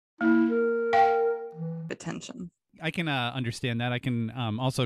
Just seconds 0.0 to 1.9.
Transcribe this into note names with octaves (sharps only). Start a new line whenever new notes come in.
A#3 E4
A#4
F5 G5
E3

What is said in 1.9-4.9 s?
attention I can uh, understand that. I can um, also